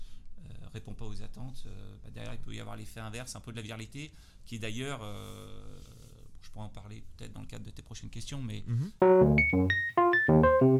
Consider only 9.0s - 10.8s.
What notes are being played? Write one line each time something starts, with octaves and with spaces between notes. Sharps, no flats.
F#3
D2
C#7
F#2
A#6
F4
A6
D#2
C5
C3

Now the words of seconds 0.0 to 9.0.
euh, répond pas aux attentes, bah, derrière il peut y avoir l'effet inverse, un peu de la viralité, qui est d'ailleurs, je pourrais en parler peut-être dans le cadre de tes prochaines questions, mais mhm.